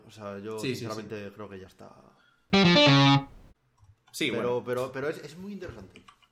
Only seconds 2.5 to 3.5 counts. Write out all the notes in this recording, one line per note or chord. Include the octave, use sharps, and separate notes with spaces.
G3
F3
D4
C#3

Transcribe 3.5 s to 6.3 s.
Sí, pero, bueno. pero, pero es, es muy interesante.